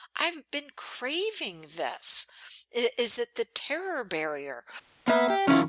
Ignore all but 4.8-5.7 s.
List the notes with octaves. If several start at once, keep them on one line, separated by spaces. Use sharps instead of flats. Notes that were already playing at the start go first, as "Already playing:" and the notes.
A#3 B3 B4 E5
G4
F2 D#3 C#4 E4 F4